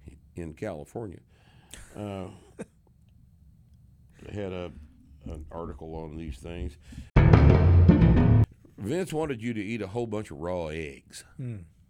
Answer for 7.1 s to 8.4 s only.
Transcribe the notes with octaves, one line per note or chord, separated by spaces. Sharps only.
E1 D2 A2 E3
C#2 C4
F2
F3 A3 D4
B1 E2 A2 E3
D1 B3